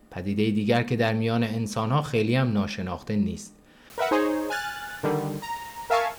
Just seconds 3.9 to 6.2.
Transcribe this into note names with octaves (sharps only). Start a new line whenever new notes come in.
A#4 B4 E5 F#5
D#4 G#4 C5 C#5
G#5 F6 F#6 A6
D3 D#3 G3
A#5
A#4 E5 F5 G#5 A5 C#6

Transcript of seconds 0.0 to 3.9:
پدیده دیگر که در میان انسان ها خیلی هم ناشناخته نیست.